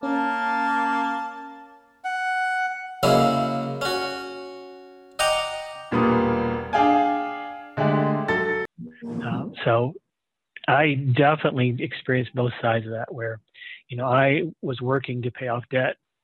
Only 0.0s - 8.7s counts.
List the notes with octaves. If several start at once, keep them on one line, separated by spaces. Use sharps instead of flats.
A#3 C#4 A5
F#5
C#3 F#3 G#3 A#3 E4
C#4 F#4
D#5 F#5 G5 A#5 D6 D#6
E1 A#2 G3 A#3 B3 D#6
D4 G#4 F5 G5 G#5
D3 G#3 A3 D4 G4
F#3 A4 A6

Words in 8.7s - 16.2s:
Um, so I definitely experienced both sides of that where, you know, I was working to pay off debt